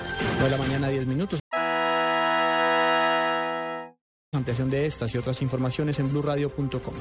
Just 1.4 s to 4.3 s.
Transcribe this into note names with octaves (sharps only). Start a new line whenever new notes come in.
E3 B3 E5 G#5 A#5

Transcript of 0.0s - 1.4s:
de la mañana, 10 minutos.